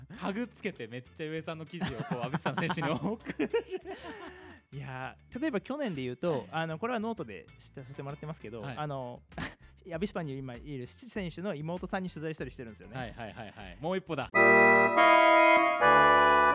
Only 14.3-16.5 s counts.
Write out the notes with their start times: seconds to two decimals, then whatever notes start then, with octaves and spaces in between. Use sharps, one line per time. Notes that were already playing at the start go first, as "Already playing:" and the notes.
14.35 A#2 G3 E5 D#6
14.97 E4 D#5 F5 C#6 D#6
15.81 D2 B4 D5 G#5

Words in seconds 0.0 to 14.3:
タグつけてめっちゃ上さんの記事をこう安倍さん選手に送るいやー例えば去年で言うとあのこれはノートで知らせてもらってますけど、はい。あのアビスパに今いる七選手の妹さんに取材したりしてるんですよね。はいはいはいはい。もう一歩だ。